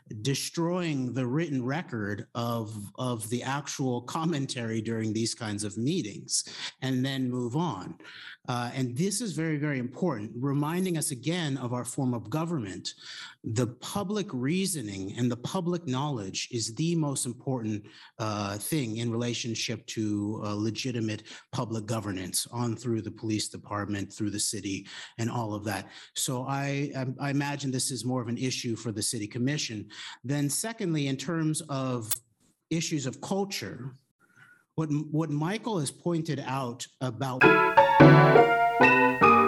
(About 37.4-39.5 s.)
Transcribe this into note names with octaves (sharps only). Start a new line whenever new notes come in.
F#3 E4 A4 F6 G#6 D#7
C#5 A5 A#5
D3 E3 C4 E4 F#4 C#5
A#4 F5
C3 B4 A5 A#6 E7
G2 A#3 G#5 D6 D#6 D#7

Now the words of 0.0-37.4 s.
destroying the written record of of the actual commentary during these kinds of meetings and then move on. Uh, and this is very very important reminding us again of our form of government. The public reasoning and the public knowledge is the most important uh, thing in relationship to uh, legitimate public governance on through the police department, through the city, and all of that. So I, I imagine this is more of an issue for the city commission. Then, secondly, in terms of issues of culture, what what Michael has pointed out about